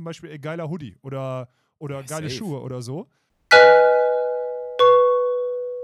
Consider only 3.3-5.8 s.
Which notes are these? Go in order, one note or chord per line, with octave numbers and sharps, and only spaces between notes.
B4 D#5 G#5 F6 F#6 B6
B4 C#6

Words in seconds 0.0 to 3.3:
Beispiel, ey, geiler Hoodie oder, oder Ja, geile safe. Schuhe oder so.